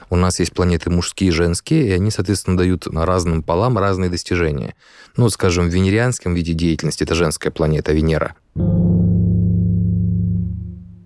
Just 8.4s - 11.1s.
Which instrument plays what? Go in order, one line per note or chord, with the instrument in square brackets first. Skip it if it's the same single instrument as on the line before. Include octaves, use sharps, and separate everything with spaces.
[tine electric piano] G#1 D#2 G#2 F3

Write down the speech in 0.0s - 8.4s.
У нас есть планеты мужские и женские, и они, соответственно, дают разным полам разные достижения. Ну, скажем, в венерианском виде деятельности это женская планета Венера.